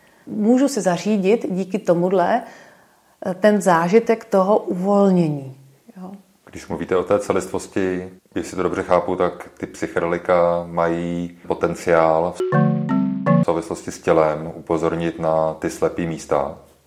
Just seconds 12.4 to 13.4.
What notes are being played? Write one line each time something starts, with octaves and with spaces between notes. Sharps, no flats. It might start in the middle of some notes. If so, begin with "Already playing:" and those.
Already playing: F#4
D3 F3 A3
G3 C4
D3 F3 A#3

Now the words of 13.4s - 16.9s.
souvislosti s tělem upozornit na ty slepé místa.